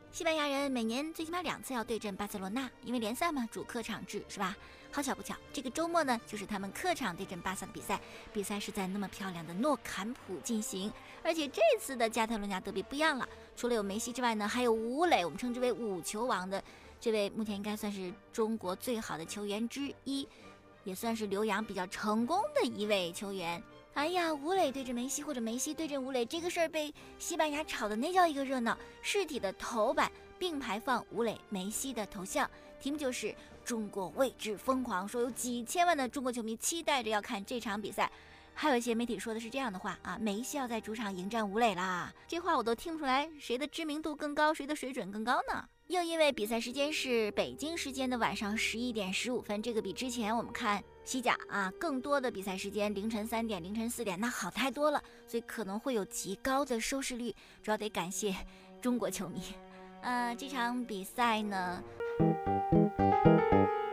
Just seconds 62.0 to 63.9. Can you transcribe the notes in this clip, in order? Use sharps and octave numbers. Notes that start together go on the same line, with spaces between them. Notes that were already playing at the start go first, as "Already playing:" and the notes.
Already playing: A#4
E3 G#3 G4
G2 G4
E3 G#3
G2 G4
G#4
E3 G#3 A#4
A4
G2 G#4